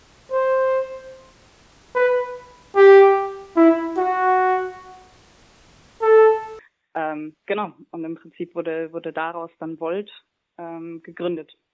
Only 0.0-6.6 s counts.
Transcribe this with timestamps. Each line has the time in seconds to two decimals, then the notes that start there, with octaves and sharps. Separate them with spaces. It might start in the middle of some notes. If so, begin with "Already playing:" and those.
0.32 C5
1.95 B4
2.76 G4
3.57 E4
3.98 F#4
6.02 A4